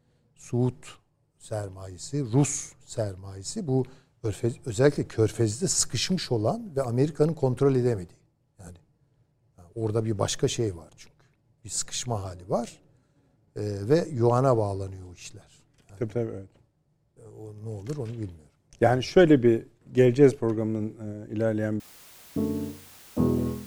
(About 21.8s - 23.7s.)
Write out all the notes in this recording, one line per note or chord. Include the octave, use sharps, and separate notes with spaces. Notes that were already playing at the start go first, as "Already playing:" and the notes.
F#2 D3 A3
E1 E2 B2 F#3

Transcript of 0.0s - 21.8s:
Suud sermayesi, Rus sermayesi bu özellikle Körfez'de sıkışmış olan ve Amerika'nın kontrol edemediği. Yani, yani orada bir başka şey var çünkü. Bir sıkışma hali var. Ee, ve Yuan'a bağlanıyor o işler. Tabii tabii evet. O ne olur onu bilmiyorum. Yani şöyle bir geleceğiz programın e, ilerleyen